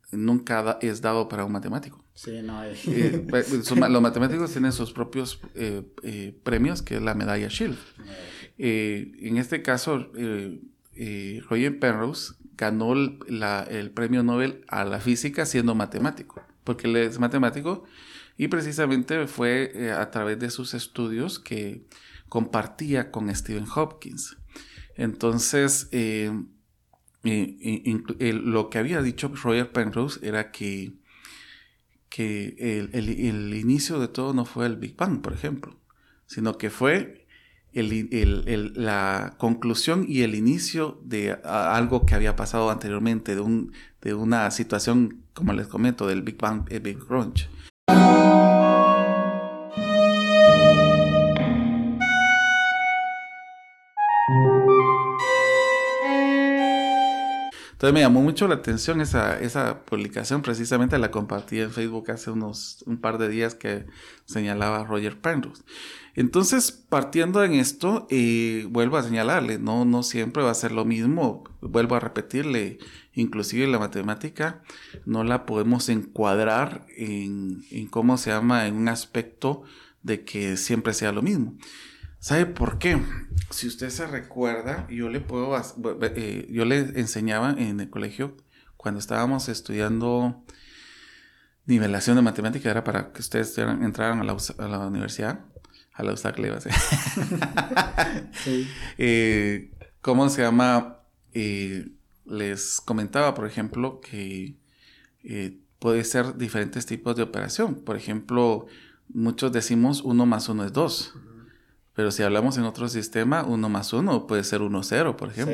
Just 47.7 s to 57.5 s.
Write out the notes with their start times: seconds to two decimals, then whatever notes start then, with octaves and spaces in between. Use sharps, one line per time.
47.88 F#3 G3 B3 D#4 B4 F#5 G5
48.56 B4 C#5
49.77 G#3 D#5
50.46 D2 G2 D#3
51.40 D#1 A#3 C4
52.01 F#5
53.97 G#5
54.09 A#5
54.28 C3
54.45 G4
54.68 D6
54.79 C6
55.19 C5 B5
56.02 C#4
56.59 G5